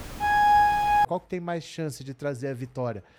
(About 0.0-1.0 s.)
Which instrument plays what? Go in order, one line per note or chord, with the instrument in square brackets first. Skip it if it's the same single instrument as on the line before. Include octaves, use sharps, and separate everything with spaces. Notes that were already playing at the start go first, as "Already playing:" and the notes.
[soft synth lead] G#5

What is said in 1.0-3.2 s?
Qual que tem mais chance de trazer a vitória?